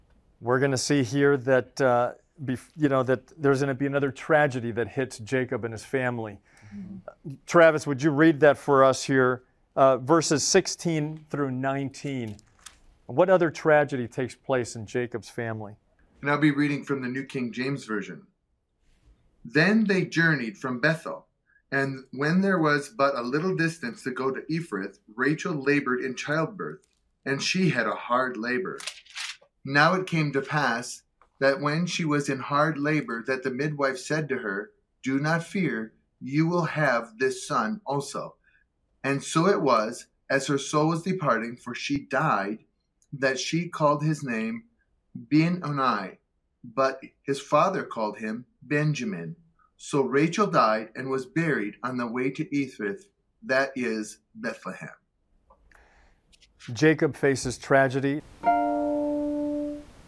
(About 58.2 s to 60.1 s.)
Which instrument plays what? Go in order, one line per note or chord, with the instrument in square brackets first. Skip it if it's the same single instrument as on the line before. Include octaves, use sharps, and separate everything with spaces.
[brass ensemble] D4 [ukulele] A#4 F5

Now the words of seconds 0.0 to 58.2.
We're going to see here that uh, bef- you know, that there's going to be another tragedy that hits Jacob and his family. Travis, would you read that for us here, uh, verses 16 through 19? What other tragedy takes place in Jacob's family? And I'll be reading from the New King James Version. Then they journeyed from Bethel, and when there was but a little distance to go to Ephrath, Rachel labored in childbirth, and she had a hard labor. Now it came to pass that when she was in hard labor, that the midwife said to her, Do not fear, you will have this son also. And so it was, as her soul was departing, for she died, that she called his name Ben-Oni, but his father called him Benjamin. So Rachel died and was buried on the way to Ephrath, that is Bethlehem. Jacob faces tragedy.